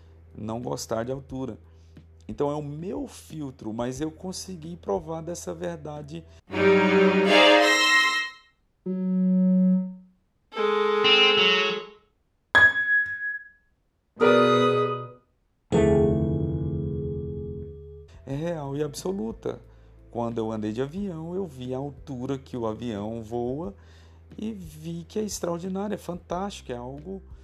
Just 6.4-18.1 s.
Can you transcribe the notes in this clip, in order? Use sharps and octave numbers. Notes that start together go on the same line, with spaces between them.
G2 F#3 G3 D#4
D#4 G#4 C5 D5 E5 F5
C6 E6 A#6
F#3
G#3 A4
C4
F#3
G#6
B2 G#4 A#4 B4 D5 D#6
F1 D#2 D3 E3 A3 G#4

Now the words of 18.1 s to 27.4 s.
real e absoluta. Quando eu andei de avião, eu vi a altura que o avião voa e vi que é extraordinário, é fantástico, é algo